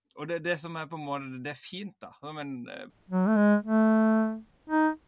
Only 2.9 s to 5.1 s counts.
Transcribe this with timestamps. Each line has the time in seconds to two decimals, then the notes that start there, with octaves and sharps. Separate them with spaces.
3.10 F#3
3.28 A3
3.37 G#3
3.63 A3
4.70 D#4